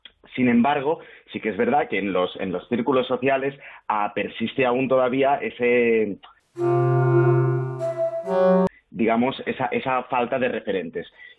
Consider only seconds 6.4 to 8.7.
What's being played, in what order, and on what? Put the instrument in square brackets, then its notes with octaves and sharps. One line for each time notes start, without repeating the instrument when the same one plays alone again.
[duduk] C3 [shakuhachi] F4
[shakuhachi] E5
[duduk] F#3 [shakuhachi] G4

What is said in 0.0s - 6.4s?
Sin embargo, sí que es verdad que en los, en los círculos sociales a, persiste aún todavía ese,